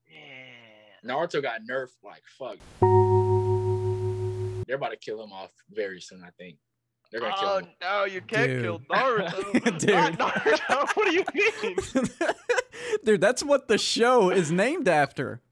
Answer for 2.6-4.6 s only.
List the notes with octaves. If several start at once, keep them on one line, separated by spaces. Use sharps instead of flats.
G#2 F#4 A#5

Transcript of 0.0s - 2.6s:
Yeah. Naruto got nerfed like fuck.